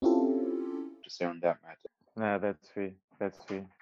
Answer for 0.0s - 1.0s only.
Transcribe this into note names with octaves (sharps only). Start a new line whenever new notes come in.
C4 C#4 E4 F4 G4 A4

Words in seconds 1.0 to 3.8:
to say on that matter. Nah, that's fair. That's fair.